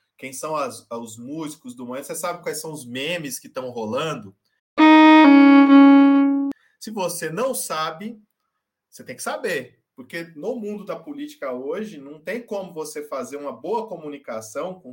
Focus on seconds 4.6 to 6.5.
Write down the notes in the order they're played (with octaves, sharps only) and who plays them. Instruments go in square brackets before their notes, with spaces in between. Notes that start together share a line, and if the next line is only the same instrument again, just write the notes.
[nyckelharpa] D#4
C#4
C#4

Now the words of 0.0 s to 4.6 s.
Quem são as, os músicos do momento, você sabe quais são os memes que estão rolando.